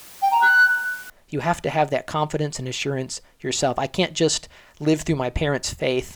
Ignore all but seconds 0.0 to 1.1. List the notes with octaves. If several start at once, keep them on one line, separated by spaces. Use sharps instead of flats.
G5
A#5
F#6